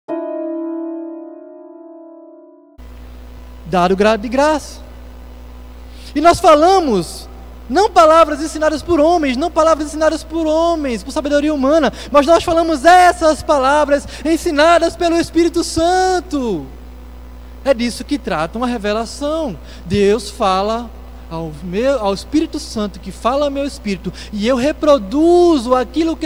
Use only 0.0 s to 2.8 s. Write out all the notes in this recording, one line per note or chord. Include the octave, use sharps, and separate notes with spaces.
D4 E4 F4 D#5